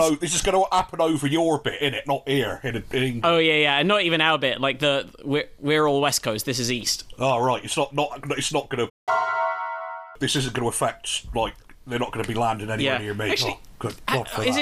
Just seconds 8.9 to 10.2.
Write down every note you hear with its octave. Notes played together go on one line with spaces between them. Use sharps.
E5 F#5 A#5 C6 C#6 F6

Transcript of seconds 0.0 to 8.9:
Hands- O- this is going to happen over your bit, in it, not here in, in England. Oh yeah, yeah, not even our bit. Like the we're we're all West Coast. This is East. Oh right, it's not not it's not gonna.